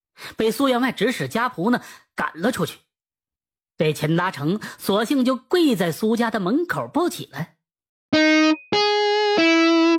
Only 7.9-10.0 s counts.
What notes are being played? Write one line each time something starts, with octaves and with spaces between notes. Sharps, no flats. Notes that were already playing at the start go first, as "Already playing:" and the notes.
D#4
G#4
E4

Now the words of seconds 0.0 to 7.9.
被苏员外指使家仆呢赶了出去。这钱达成索性就跪在苏家的门口不起来，